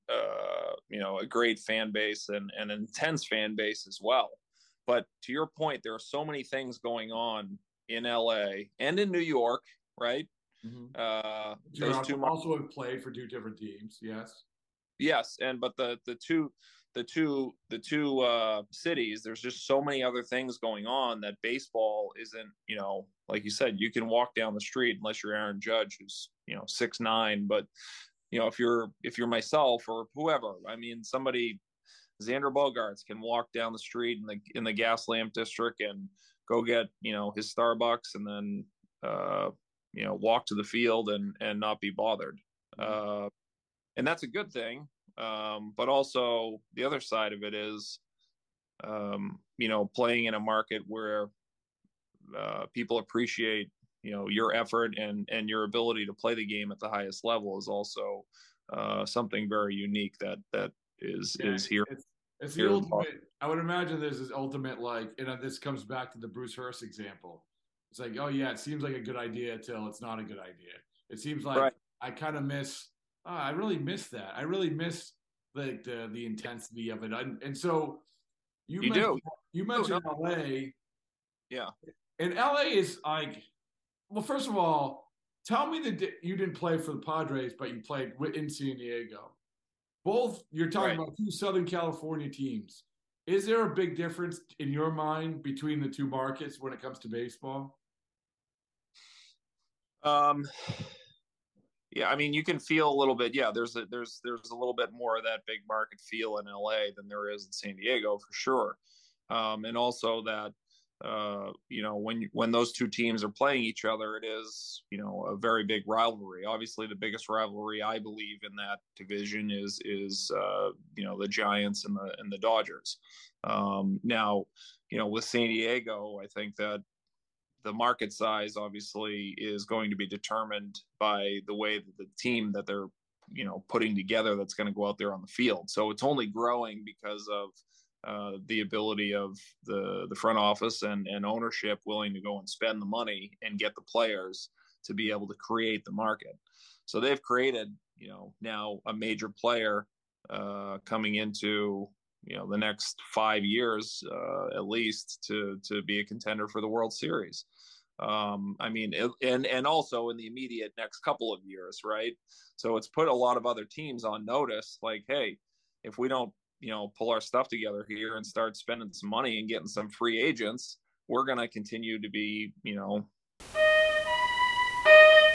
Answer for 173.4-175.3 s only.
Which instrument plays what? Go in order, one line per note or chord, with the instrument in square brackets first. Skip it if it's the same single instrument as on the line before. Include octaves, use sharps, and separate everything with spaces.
[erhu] D#5
B5
D#5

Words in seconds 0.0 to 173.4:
uh, you know a great fan base and an intense fan base as well. But to your point, there are so many things going on in LA and in New York, right? Mm-hmm. Uh, those two also have played for two different teams. Yes. Yes, and but the the two the two the two uh, cities there's just so many other things going on that baseball isn't you know like you said you can walk down the street unless you're aaron judge who's you know six nine but you know if you're if you're myself or whoever i mean somebody xander Bogaerts can walk down the street in the in the gaslamp district and go get you know his starbucks and then uh you know walk to the field and and not be bothered mm-hmm. uh and that's a good thing um, but also the other side of it is, um, you know, playing in a market where uh, people appreciate, you know, your effort and and your ability to play the game at the highest level is also uh, something very unique that that is yeah, is here. It's, it's the ultimate. I would imagine there's this ultimate like, and this comes back to the Bruce Hurst example. It's like, oh yeah, it seems like a good idea till it's not a good idea. It seems like right. I kind of miss oh, I really miss that. I really miss the the, the intensity of it. And, and so you, you mentioned, do. you mentioned oh, no. LA. Yeah. And LA is like, well, first of all, tell me that you didn't play for the Padres, but you played in San Diego. Both you're talking right. about two Southern California teams. Is there a big difference in your mind between the two markets when it comes to baseball? Um, yeah, I mean, you can feel a little bit. Yeah, there's a there's there's a little bit more of that big market feel in LA than there is in San Diego for sure, um, and also that uh, you know when when those two teams are playing each other, it is you know a very big rivalry. Obviously, the biggest rivalry I believe in that division is is uh, you know the Giants and the and the Dodgers. Um, now, you know, with San Diego, I think that the market size obviously is going to be determined by the way that the team that they're you know putting together that's going to go out there on the field so it's only growing because of uh, the ability of the the front office and, and ownership willing to go and spend the money and get the players to be able to create the market so they've created you know now a major player uh, coming into you know the next five years uh, at least to to be a contender for the World Series. Um, I mean, and and also in the immediate next couple of years, right? So it's put a lot of other teams on notice. Like, hey, if we don't you know pull our stuff together here and start spending some money and getting some free agents, we're going to continue to be you know